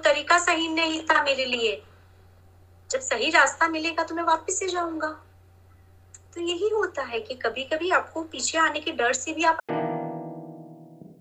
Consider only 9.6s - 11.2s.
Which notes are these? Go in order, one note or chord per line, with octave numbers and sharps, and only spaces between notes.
B2 D#3 E3 A#3 D4